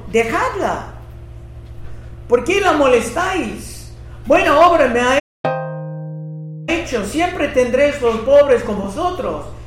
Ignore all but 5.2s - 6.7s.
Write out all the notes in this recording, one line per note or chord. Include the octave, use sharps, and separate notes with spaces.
D#3 C5 D#5 E5 G5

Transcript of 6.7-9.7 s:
hecho, siempre tendréis los pobres con vosotros,